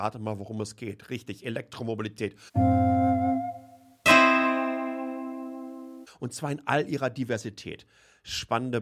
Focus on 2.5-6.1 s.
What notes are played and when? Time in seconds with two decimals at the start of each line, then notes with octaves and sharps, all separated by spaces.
2.56 F#2 A2 C4 D4 F5
4.06 C4 E4 C5 D#5 E5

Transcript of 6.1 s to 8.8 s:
und zwar in all ihrer Diversität. Spannende